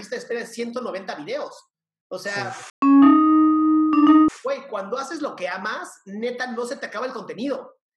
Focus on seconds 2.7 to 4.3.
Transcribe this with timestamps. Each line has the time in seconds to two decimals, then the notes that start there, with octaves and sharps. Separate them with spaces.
2.82 C#4
3.02 D#4
3.93 D4
4.07 D#4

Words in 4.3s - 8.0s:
güey, cuando haces lo que amas, neta, no se te acaba el contenido.